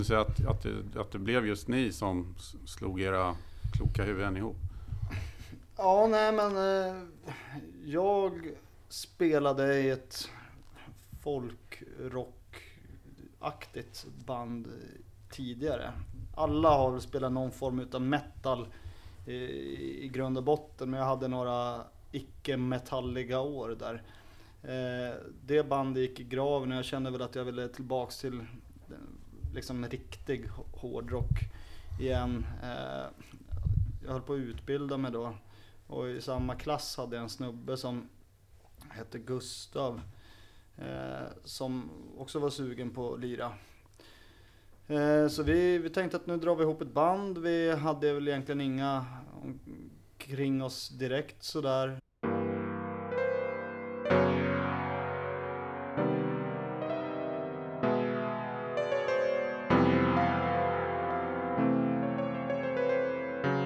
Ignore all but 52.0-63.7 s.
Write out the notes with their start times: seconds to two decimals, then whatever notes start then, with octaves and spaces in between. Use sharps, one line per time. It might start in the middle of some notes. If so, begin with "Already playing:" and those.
52.23 G2 E3 G3 A#3 B4
53.12 B4
53.18 C5
54.05 D5
54.10 F#2 C#3 F#3 B3 C#5
55.97 C3 D#3 G3 B3 D5
56.82 D#5
56.90 E5
57.83 B2 G#3 B3 E5
58.77 D5
58.92 C#5
59.08 C5
59.70 F2 C3 E3 G3 B3 B4
59.93 C5
60.17 F5
61.10 F5
61.57 C3 E3 A3 C4
62.03 C#5
62.18 C#5
62.34 C5
62.50 C#5
62.63 C5
62.77 B4
62.89 C5
63.44 C#3 F#3